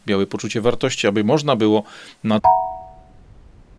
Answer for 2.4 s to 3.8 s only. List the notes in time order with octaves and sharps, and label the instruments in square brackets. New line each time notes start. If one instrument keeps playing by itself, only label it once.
[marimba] E5 F#5 A#5 B5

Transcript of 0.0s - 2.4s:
miały poczucie wartości, aby można było na